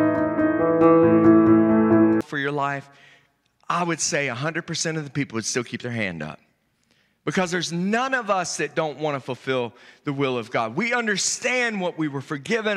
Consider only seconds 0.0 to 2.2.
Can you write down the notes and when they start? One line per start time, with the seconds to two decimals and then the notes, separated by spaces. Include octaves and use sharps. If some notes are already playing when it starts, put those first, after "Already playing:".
Already playing: A2 E3 D#4
0.15 D#4
0.38 D#4
0.59 E3
0.81 E3
1.03 A2
1.24 A2
1.46 A2
1.69 A3
1.90 A2